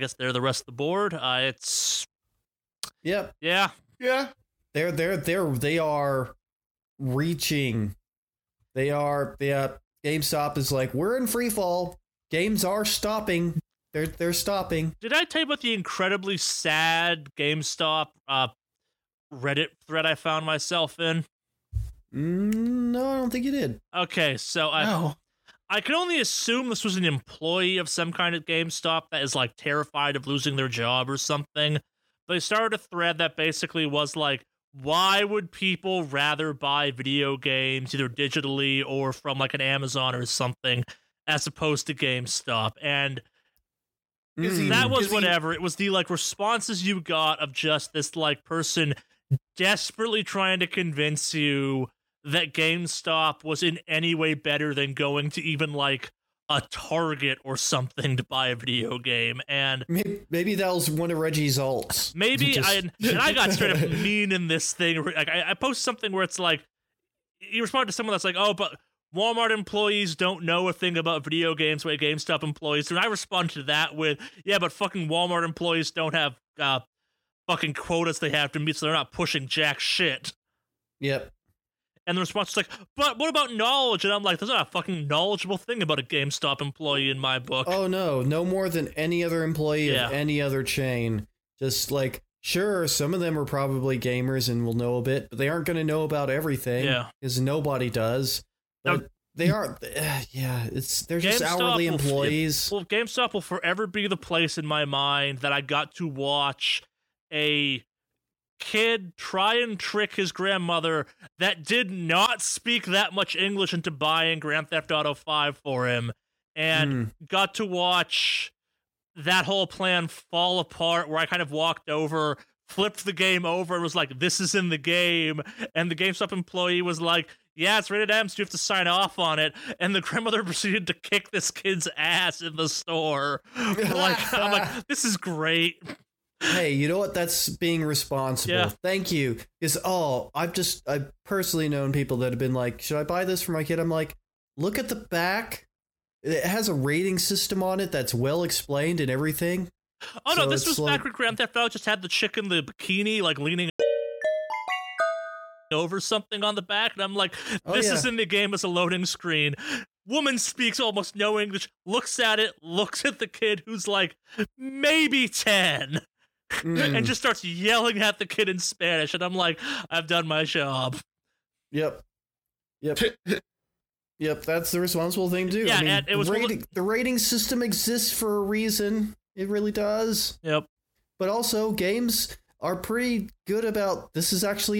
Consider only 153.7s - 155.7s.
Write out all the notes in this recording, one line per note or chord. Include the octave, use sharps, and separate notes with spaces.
A#4 C#5 D5
D#5 A6
A5 B5 C7
F#5 C#6 B6 C#7 F7
E5 D#6 F#6 G6